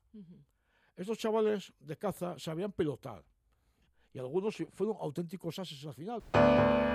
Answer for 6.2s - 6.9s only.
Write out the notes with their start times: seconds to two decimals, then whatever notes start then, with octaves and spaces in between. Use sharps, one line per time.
6.34 D2 B3 D4
6.58 D2